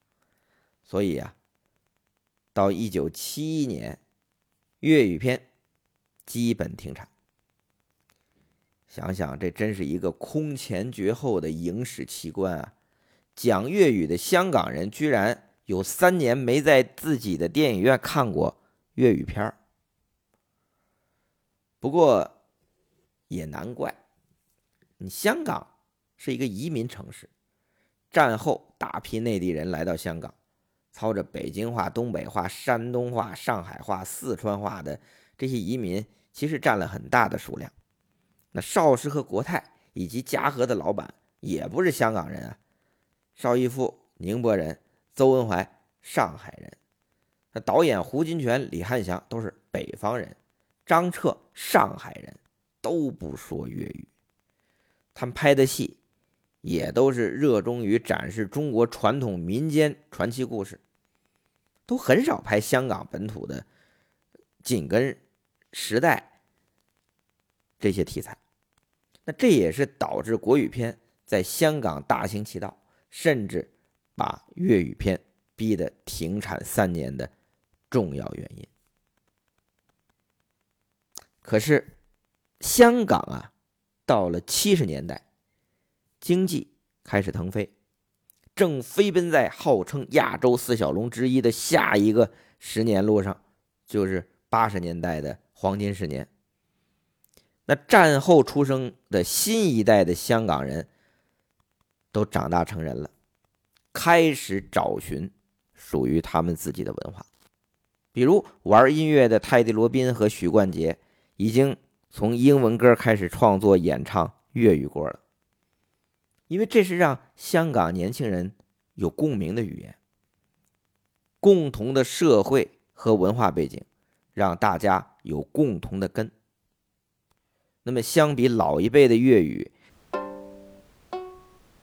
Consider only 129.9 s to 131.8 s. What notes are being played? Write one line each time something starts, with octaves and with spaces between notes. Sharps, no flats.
G3 D4 C5
F#4